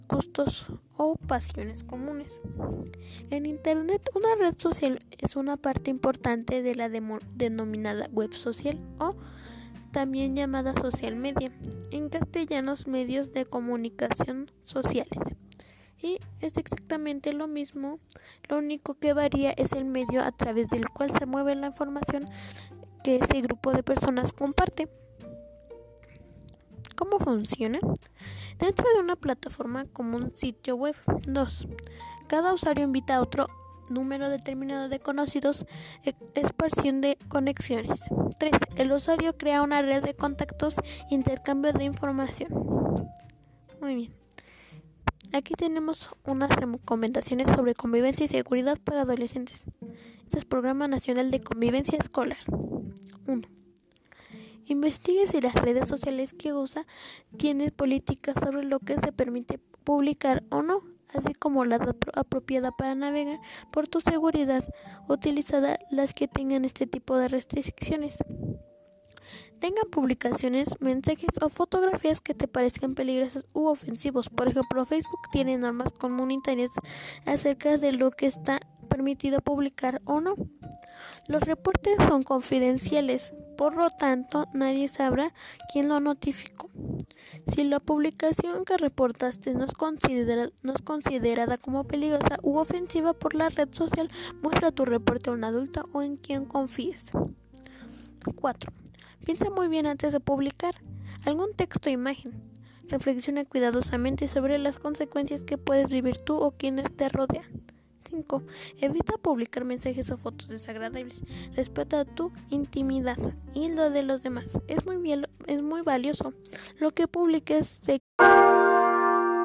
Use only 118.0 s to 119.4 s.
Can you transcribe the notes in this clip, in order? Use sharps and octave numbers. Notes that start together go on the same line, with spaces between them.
A#3 F4 G4